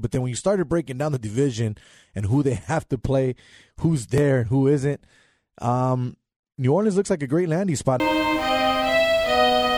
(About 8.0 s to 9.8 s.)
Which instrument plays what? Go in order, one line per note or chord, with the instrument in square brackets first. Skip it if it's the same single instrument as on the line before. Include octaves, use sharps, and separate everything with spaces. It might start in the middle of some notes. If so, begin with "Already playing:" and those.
Already playing: [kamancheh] D#4 [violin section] C5
[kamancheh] C4 [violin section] D#5
[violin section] E5
[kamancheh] B3 [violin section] D#5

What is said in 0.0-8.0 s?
But then when you started breaking down the division and who they have to play, who's there and who isn't, um, New Orleans looks like a great landing spot.